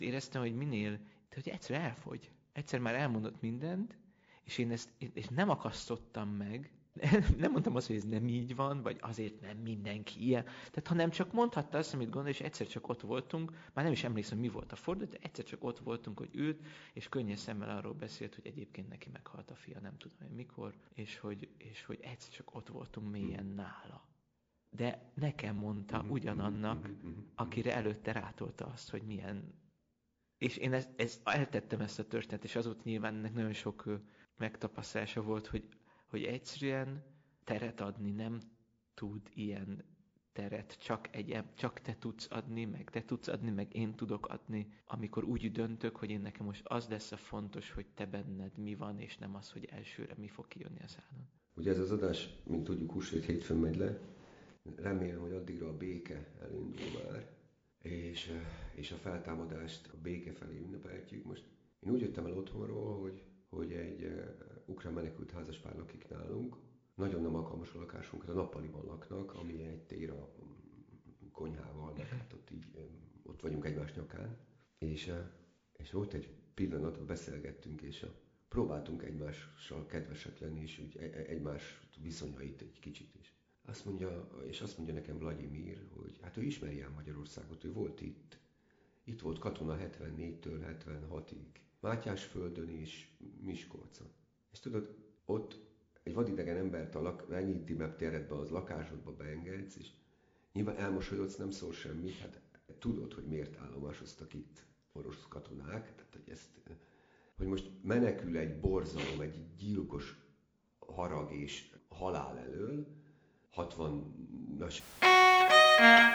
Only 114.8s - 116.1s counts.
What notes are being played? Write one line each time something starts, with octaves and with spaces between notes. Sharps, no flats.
F#4
D#5
A#3